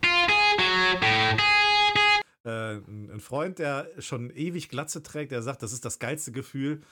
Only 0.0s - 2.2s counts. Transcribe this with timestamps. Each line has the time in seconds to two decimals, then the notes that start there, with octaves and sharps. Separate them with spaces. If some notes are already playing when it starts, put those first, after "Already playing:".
0.04 F4
0.29 G#4
0.59 F#3
1.03 A2
1.39 G#4
1.96 G#4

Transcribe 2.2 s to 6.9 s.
äh, einen Freund, der schon ewig Glatze trägt, der sagt, das ist das geilste Gefühl,